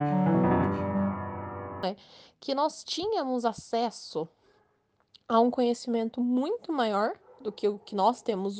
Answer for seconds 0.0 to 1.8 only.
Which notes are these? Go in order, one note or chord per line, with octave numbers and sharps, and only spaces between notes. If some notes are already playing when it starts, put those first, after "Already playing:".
Already playing: D3
F#3
E3
B2
F2
F#2
G2
G3
G3